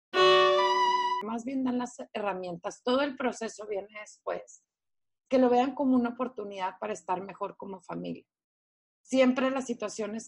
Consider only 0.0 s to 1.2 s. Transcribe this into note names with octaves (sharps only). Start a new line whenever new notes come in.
F#4 D5
B5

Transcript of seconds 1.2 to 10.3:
más bien dan las herramientas. Todo el proceso viene después que lo vean como una oportunidad para estar mejor como familia. Siempre las situaciones